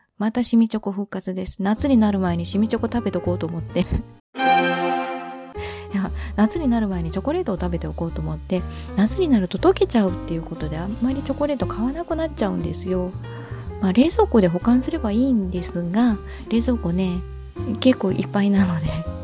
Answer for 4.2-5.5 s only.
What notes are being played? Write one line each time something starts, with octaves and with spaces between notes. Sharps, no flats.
F3 C4 G5